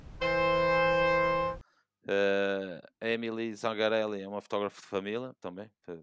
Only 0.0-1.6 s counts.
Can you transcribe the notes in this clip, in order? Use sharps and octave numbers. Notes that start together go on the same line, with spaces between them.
E3 C5